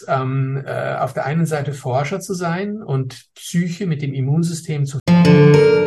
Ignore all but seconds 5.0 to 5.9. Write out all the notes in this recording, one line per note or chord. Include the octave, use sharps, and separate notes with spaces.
F3
D3
A#4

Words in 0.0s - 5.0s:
Ähm, äh, auf der einen Seite Forscher zu sein und Psyche mit dem Immunsystem zu